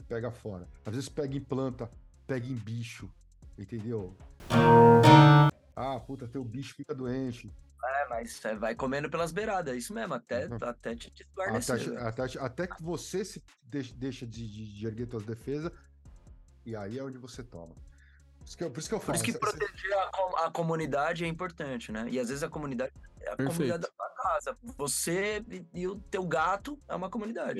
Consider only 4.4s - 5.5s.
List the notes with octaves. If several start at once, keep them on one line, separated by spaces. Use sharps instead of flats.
D#2 A#2 D#3
D3 D4 D#4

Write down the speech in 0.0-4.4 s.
Pega fora. Às vezes pega em planta, pega em bicho, entendeu?